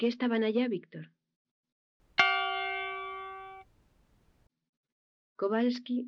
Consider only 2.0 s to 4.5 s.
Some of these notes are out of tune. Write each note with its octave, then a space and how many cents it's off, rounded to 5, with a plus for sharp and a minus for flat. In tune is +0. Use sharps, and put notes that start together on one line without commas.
G4 -35 F5 +25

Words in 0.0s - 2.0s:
qué estaban allá, Víctor?